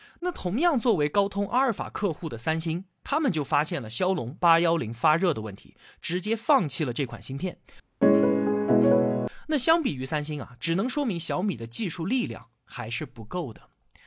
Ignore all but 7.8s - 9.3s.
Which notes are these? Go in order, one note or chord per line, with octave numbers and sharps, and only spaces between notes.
A2 G#3 C#4 C#5
B4
G#4
B2 G#3 B3 E4
C#5
B4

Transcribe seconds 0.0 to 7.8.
那同样作为高通阿尔法客户的三星。他们就发现了骁龙八幺零发热的问题，直接放弃了这款芯片。